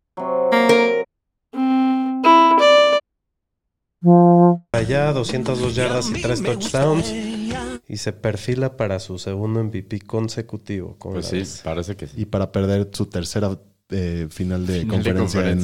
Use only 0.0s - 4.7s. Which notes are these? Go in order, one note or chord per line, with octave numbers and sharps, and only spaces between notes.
C3 F#3
A#3
A#4
C4
E4
D5
F3